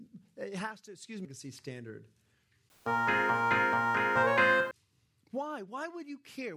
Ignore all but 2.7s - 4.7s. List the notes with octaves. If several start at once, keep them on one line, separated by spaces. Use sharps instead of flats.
A#2 A#4
G#3 C4 F4 G#4
A#2
G#3 C4 F4 G#4
A#2
G#3 C4 F4 G#4
A#2 C5
C#5
G#3 C4 F4 G#4 C5